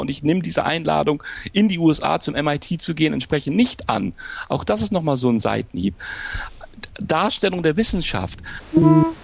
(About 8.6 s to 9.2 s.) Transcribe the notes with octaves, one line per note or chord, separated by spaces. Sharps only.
D#4
E3
D#3 E4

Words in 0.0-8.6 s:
und ich nehme diese Einladung, in die USA zum MIT zu gehen, entsprechend nicht an. Auch das ist nochmal so ein Seitenhieb. Darstellung der Wissenschaft,